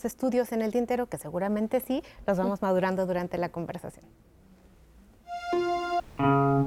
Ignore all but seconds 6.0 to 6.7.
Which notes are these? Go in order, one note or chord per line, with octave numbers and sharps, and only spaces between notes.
C#3